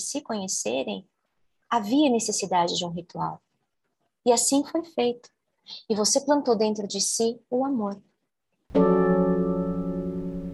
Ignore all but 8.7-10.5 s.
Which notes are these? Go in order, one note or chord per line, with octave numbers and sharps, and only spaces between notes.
F3 F#3 C#4 A4 D5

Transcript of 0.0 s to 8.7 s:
se conhecerem, havia necessidade de um ritual. E assim foi feito. E você plantou dentro de si o amor.